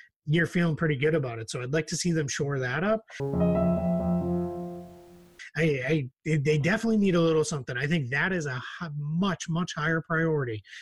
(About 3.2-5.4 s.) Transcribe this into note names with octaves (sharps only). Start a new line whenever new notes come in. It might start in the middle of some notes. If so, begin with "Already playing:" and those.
Already playing: C#3
F2
D#5
F2 E5
F2
F2
F3